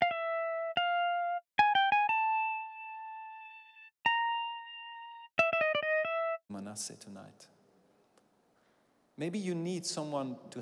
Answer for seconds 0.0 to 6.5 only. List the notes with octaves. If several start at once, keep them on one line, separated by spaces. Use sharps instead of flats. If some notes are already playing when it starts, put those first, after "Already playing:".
F5
E5
F5
G#5
G5
G#5
A5
A#5
E5
E5
D#5
D5
D#5
E5